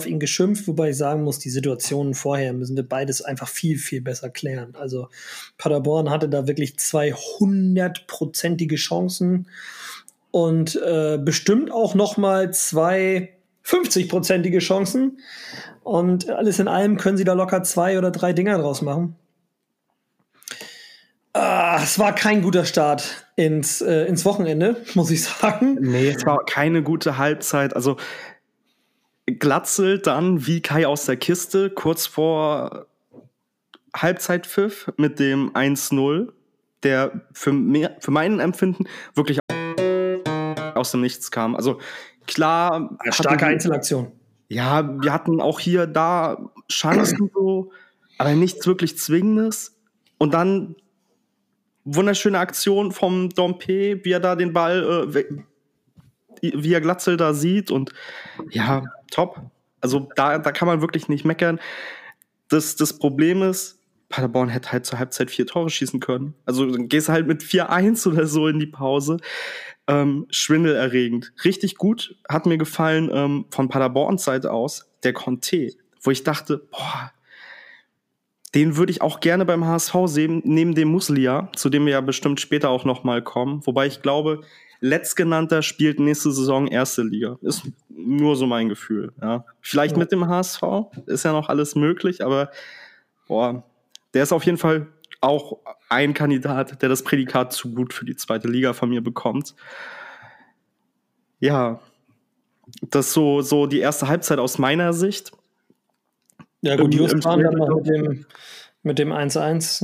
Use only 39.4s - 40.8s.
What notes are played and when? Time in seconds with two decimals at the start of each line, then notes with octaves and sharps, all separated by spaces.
39.50 E3
39.78 F#3
40.26 D#3
40.57 D#3